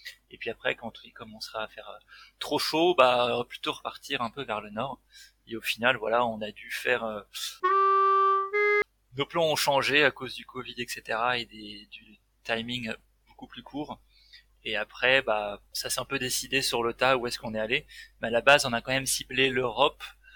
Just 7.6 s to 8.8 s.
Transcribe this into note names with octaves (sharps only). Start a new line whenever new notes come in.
F#4
G4
G#4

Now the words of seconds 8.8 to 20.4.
nos plans ont changé à cause du Covid, etc. et des, du timing beaucoup plus court. Et après, bah, ça s'est un peu décidé sur le tas où est-ce qu'on est allé. Mais à la base, on a quand même ciblé l'Europe